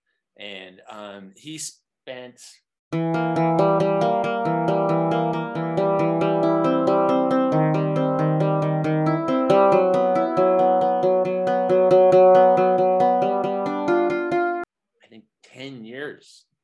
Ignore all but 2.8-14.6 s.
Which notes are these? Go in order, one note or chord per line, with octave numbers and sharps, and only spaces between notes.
E3
A#3
E3
G3
G3
A#3
A#3
E3
G3
E3
A#3
A#3
E3
G3
E3
G3
E4
C4
G3
C4
C4
D#3
G3
C4
D#3
G3
D#3
D#3
E4
C4
G3
F#3
B3
E4
F#3
B3
B3
F#3
F#3
B3
F#3
F#3
F#3
B3
F#3
F#3
B3
G3
G3
D4
F4
F4
F4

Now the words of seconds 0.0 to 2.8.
And um, he spent,